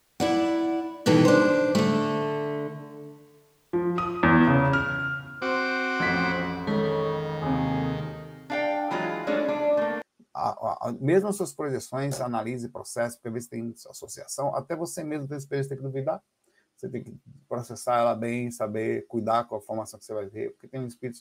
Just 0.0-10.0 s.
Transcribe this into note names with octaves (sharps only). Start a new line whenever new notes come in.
E4 D5 F#5
B2 D#3 E3 G4 A4
D4 C5
D3 A3
F3
D#6
E2
C#3
F6
C4 F#4 C5 D6
A1 F2 F3 B6
D#3 G#3 A4 C#5
D#2 C3 G#4
D4 F5 G5
E3 F#3 G#3 F4
G#3 A3 C#4 D4
D4
A3 A#3